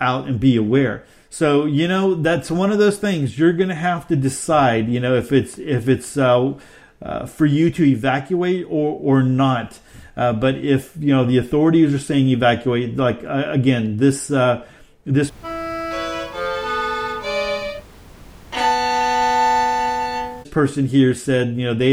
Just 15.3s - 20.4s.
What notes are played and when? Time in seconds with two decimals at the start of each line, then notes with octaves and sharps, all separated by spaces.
15.44 E4
15.91 B4 C#5
16.31 F3 A4
16.63 B3
17.22 G#3 D5 D#5
18.52 B3 A5